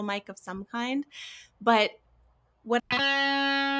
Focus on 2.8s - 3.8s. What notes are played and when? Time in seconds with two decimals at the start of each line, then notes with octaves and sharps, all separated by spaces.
2.92 B3
2.99 C#4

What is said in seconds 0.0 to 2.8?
mic of some kind. But what